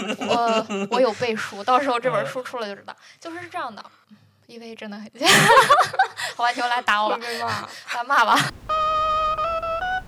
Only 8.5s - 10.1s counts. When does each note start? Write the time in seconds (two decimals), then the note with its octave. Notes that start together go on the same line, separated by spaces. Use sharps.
8.69 D#5
9.38 D#5
9.44 E5
9.62 E5
9.81 F#5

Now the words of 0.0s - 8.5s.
我我有背书，到时候这本书出了就知道。就是是这样的，EVA 真的很浅。好吧，球来打我。来骂吧。